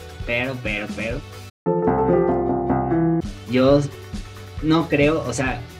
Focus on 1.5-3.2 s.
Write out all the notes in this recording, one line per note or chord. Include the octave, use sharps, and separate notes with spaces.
F3 A4
C2 A4
A4
F3 G4
C2 F4
C2
C2
E3